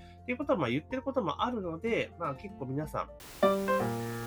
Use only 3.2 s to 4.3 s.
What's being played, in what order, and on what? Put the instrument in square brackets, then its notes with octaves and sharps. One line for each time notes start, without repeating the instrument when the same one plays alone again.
[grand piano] G3 D5
C5
A#2